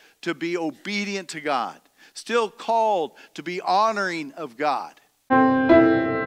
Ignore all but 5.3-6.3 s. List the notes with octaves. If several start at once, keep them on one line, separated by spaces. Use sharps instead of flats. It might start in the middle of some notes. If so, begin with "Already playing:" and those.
Already playing: C4
E4